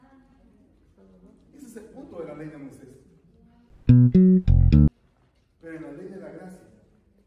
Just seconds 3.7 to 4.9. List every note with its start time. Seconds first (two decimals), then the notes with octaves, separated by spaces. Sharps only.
3.89 B2
4.15 F#3
4.48 F1
4.72 D2